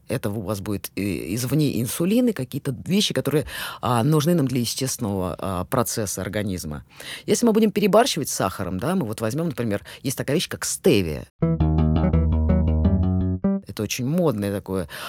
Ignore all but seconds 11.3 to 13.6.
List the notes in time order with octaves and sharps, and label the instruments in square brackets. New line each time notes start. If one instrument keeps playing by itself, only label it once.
[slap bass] D#2 E3
D#2
D#2
D#2
F#3
D#2 E3
D#2
D#2 F#3
D#2
F#2 G3
F#2
F#2
G3